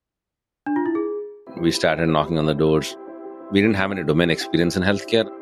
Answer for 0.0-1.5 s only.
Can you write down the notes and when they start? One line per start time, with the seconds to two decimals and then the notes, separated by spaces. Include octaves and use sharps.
0.66 D4
0.76 F4
0.86 E4
0.95 G#4